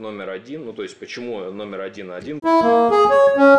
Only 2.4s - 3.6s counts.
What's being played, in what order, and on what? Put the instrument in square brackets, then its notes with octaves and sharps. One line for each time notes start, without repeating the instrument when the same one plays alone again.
[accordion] E4
A#3
G#4
C#5
C#4